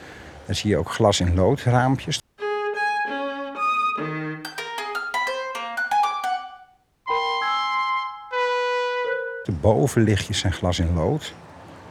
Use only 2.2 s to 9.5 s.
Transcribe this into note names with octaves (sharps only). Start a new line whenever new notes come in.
G#4
G#5
C#4
D#6
D#3
G6
A#4
G#4
F6
B5
C5
A#3
F#6
G#5
D6
F#5
A#4 G5 B5 C6
G#5 E6 G#6
B4
A#4 C5 F#6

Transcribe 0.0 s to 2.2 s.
Daar zie je ook glas in lood raampjes.